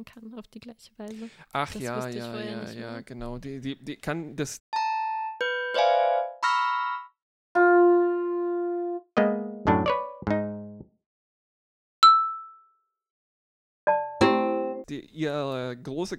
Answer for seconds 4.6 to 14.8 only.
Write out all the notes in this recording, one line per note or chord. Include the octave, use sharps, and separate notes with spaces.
A5 A#5
B4 G6
B4 C5 D5 E5 F5 G#5
A#5 B5 C#6 E6 F6 A#6
F4
G#3 A#3 B3 D#5
F#2 A2 F#3 D4
B4 C#5 D5
G#2 D#4
E6
D5 A5
C4 E4 G4